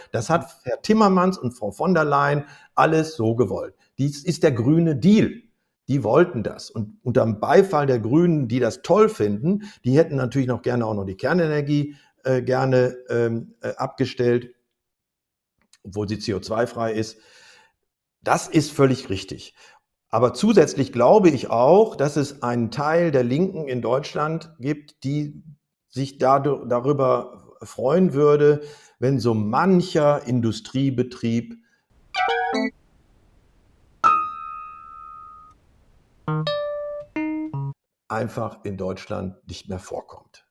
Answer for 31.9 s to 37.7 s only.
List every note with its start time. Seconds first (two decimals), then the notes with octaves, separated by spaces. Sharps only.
32.14 E5 F#5 G5 D6
32.28 A#4 F#5 G5 G#6
32.53 A3 C4 B6 C#7
34.04 D#6 E6
36.28 D#3
36.47 D5
37.16 D#4
37.54 C#3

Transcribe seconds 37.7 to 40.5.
einfach in Deutschland nicht mehr vorkommt.